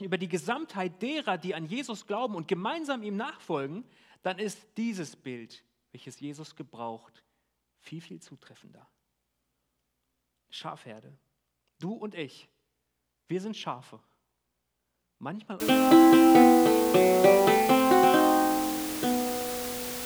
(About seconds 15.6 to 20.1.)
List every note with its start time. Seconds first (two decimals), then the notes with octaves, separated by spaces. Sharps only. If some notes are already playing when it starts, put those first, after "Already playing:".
Already playing: A3 D#4
15.68 C4
15.91 E4
16.13 C4
16.35 B3
16.66 A3
16.94 F#3
17.24 G3
17.47 A3
17.69 C4
17.91 F#4
18.03 C4
18.14 D#4
19.03 B3